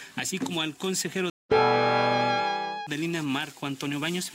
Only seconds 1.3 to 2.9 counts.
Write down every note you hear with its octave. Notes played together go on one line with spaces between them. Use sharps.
B2 E3 G3 A4 G#5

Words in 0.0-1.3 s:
así como al consejero